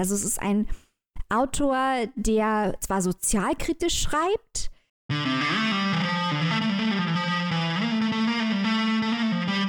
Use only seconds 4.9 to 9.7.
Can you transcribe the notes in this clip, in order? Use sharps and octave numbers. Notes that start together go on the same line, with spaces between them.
D3
C3
D3
A3
G3
E3
F3
D3
E3
A3
A3
G3
A3
G3
F3
E3
F3
E3
A#3
A3
A3
A3
A#3
A3
G3
A3
A3
A#3
A3
F3
G3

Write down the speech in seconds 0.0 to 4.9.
Also es ist ein Autor, der zwar sozialkritisch schreibt